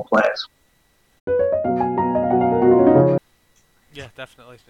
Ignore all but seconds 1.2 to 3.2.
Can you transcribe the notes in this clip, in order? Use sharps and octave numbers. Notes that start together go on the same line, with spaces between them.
B4
C#5
D#5
B2 F#3 F5
G#5
B2 F#3 A#5
D#5
F5
B2 F#3 F#5
F5
A#4
B2 F#4
F#3 F4
C#4
D#4
C#3 F3 C#4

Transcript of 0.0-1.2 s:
plays.